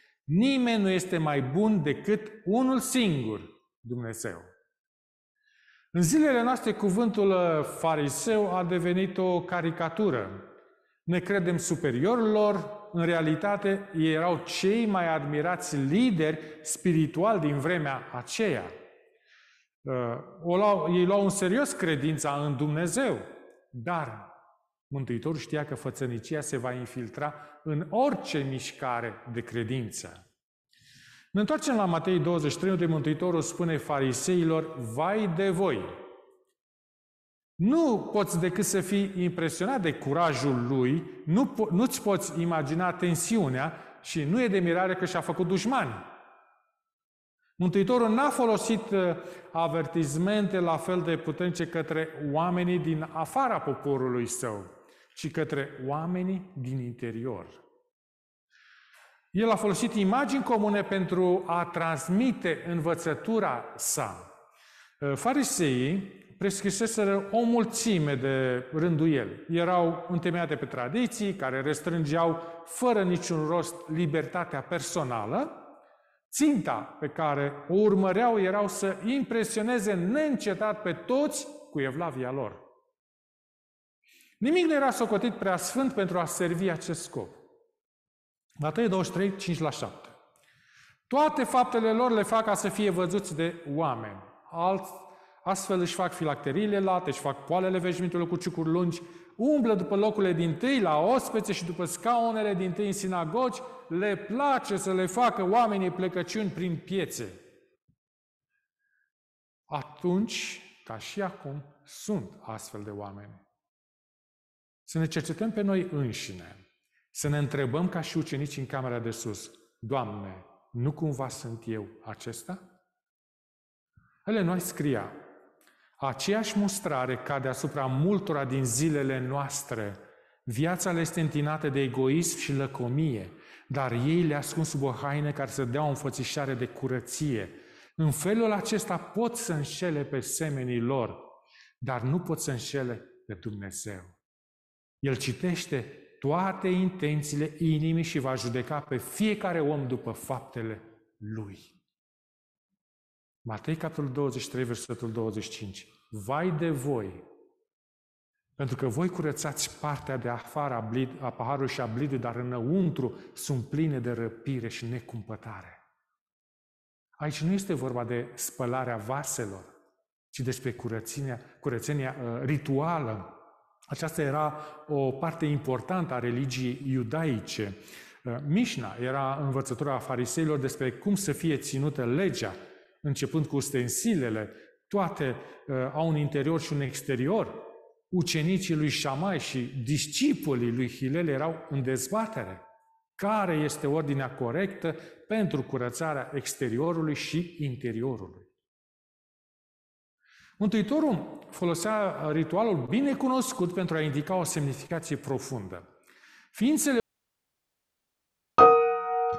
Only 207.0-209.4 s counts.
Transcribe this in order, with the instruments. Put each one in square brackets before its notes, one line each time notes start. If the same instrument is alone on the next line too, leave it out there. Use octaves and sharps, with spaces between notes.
[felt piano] A#4 F#5 D#6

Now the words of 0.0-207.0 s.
Nimeni nu este mai bun decât unul singur, Dumnezeu. În zilele noastre, cuvântul uh, fariseu a devenit o caricatură. Ne credem superiorilor, în realitate ei erau cei mai admirați lideri spirituali din vremea aceea. Uh, o luau, ei luau în serios credința în Dumnezeu, dar Mântuitorul știa că fățănicia se va infiltra în orice mișcare de credință. Ne întoarcem la Matei 23, unde Mântuitorul spune fariseilor, vai de voi! Nu poți decât să fii impresionat de curajul lui, nu, po- nu-ți poți imagina tensiunea și nu e de mirare că și-a făcut dușmani. Mântuitorul n-a folosit uh, avertizmente la fel de puternice către oamenii din afara poporului său, ci către oamenii din interior. El a folosit imagini comune pentru a transmite învățătura sa. Uh, fariseii prescriseseră o mulțime de rânduieli. Erau întemeiate pe tradiții care restrângeau fără niciun rost libertatea personală. Ținta pe care o urmăreau erau să impresioneze neîncetat pe toți cu evlavia lor. Nimic nu era socotit prea sfânt pentru a servi acest scop. Matei 23, 5 la 7. Toate faptele lor le fac ca să fie văzuți de oameni. Alt, astfel își fac filacteriile late, își fac poalele veșmintelor cu ciucuri lungi, umblă după locurile din tâi la ospețe și după scaunele din tâi în sinagogi, le place să le facă oamenii plecăciuni prin piețe. Atunci, ca și acum, sunt astfel de oameni. Să ne cercetăm pe noi înșine, să ne întrebăm ca și ucenici în camera de sus, Doamne, nu cumva sunt eu acesta? Ele noi scria, aceeași mustrare cade asupra multora din zilele noastre. Viața le este întinată de egoism și lăcomie, dar ei le ascund sub o haină care să dea o înfățișare de curăție. În felul acesta pot să înșele pe semenii lor, dar nu pot să înșele pe Dumnezeu. El citește toate intențiile inimii și va judeca pe fiecare om după faptele lui. Matei, capitolul 23, versetul 25. Vai de voi, pentru că voi curățați partea de afară a, blid, a paharului și a blidului, dar înăuntru sunt pline de răpire și necumpătare. Aici nu este vorba de spălarea vaselor, ci despre curățenia, curățenia uh, rituală aceasta era o parte importantă a religiei iudaice. Uh, Mișna era învățătura fariseilor despre cum să fie ținută legea, începând cu ustensilele. Toate uh, au un interior și un exterior. Ucenicii lui Șamai și discipolii lui Hilel erau în dezbatere. Care este ordinea corectă pentru curățarea exteriorului și interiorului? Mântuitorul folosea ritualul bine cunoscut pentru a indica o semnificație profundă. Ființele